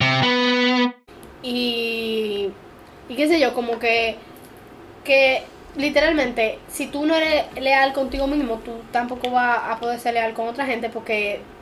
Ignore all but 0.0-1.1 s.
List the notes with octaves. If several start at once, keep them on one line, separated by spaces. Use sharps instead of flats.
C3
B3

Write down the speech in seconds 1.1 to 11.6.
Y, y qué sé yo, como que, que literalmente, si tú no eres leal contigo mismo, tú tampoco vas a poder ser leal con otra gente porque